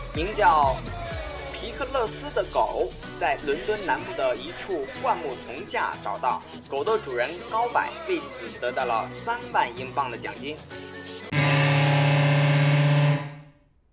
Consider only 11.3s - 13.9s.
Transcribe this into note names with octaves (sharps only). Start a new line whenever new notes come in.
D3 C#4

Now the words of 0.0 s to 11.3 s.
名叫皮克勒斯的狗在伦敦南部的一处灌木丛下找到，狗的主人高柏为此得到了三万英镑的奖金。